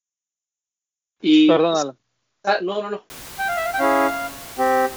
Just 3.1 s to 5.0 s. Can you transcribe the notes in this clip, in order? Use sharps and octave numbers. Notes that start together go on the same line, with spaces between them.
G5
F5
E5
F5
G5
C#4 E4 G#4 F5
C4 G4